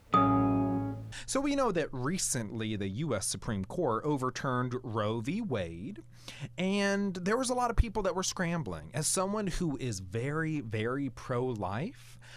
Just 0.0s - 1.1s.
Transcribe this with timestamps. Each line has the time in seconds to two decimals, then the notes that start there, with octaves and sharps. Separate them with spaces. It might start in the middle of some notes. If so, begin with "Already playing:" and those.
0.14 A1 F#2 C#4 G#4 D#6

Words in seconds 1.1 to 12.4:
So we know that recently the US Supreme Court overturned Roe v. Wade, and there was a lot of people that were scrambling. As someone who is very, very pro life,